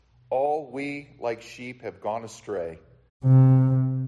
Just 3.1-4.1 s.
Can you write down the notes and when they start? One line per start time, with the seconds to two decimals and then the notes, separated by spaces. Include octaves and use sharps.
3.25 C3